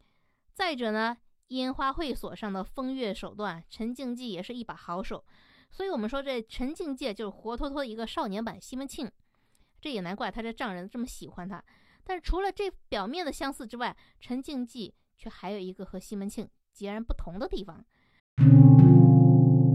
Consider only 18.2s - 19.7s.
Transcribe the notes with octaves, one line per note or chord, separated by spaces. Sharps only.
B2 D3 C4 C#4
F3